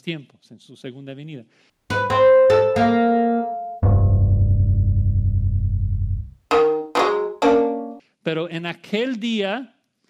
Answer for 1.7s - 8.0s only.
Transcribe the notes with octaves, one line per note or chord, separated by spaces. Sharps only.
B4
C4
A4
A#3
F1 C2 G2
D#3
F3 F#3 G#3
A#3 C#4 D4